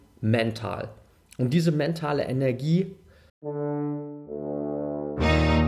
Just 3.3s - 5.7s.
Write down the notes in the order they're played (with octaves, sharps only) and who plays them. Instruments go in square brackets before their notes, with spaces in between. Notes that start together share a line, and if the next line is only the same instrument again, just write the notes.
[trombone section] D3
D2
[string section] D#2 A#2 D#4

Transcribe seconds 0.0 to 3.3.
mental. Und diese mentale Energie